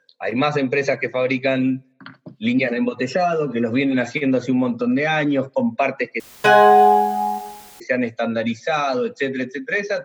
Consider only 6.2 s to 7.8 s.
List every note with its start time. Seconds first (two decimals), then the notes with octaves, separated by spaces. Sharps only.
6.44 G#3 F#5 G#5